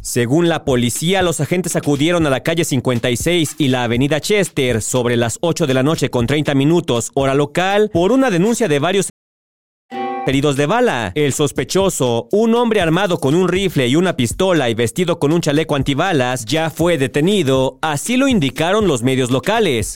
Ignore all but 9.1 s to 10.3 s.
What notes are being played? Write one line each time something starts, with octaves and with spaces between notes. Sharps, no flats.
B3 C4 F#4 G5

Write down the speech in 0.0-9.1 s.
Según la policía, los agentes acudieron a la calle 56 y la avenida Chester sobre las 8 de la noche con 30 minutos, hora local, por una denuncia de varios